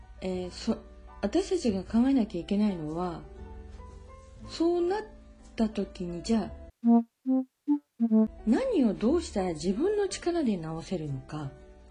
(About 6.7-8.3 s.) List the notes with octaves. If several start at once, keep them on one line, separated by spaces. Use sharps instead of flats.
A#3
C4
D4
A#3
A3